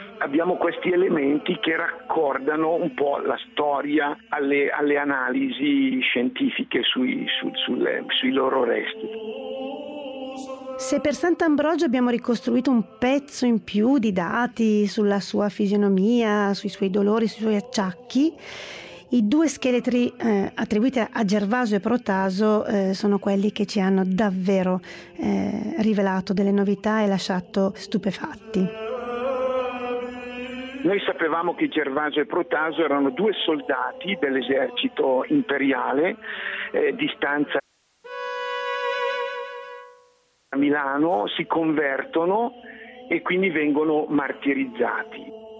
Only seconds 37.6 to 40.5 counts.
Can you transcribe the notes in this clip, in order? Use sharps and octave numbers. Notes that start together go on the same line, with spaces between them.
B4 C#5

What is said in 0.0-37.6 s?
abbiamo questi elementi che raccordano un po' la storia alle, alle analisi scientifiche sui, su, sulle, sui loro resti. Se per Sant'Ambrogio abbiamo ricostruito un pezzo in più di dati sulla sua fisionomia, sui suoi dolori, sui suoi acciacchi, I due scheletri eh, attribuiti a Gervaso e Protaso eh, sono quelli che ci hanno davvero eh, rivelato delle novità e lasciato stupefatti. Noi sapevamo che Gervaso e Protaso erano due soldati dell'esercito imperiale eh, di stanza